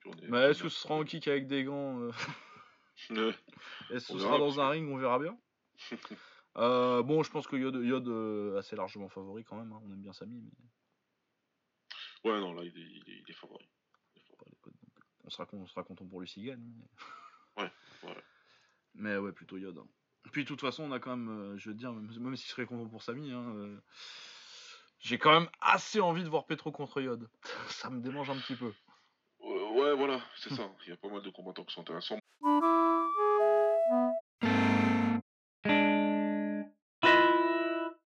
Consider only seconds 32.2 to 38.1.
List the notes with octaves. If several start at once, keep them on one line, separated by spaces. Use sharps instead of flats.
D4 B5
E4 D6
G#4
E5
B3
G#2 A#3 C4 A4
G#3 D4
E4 F4 B4 D#5 E5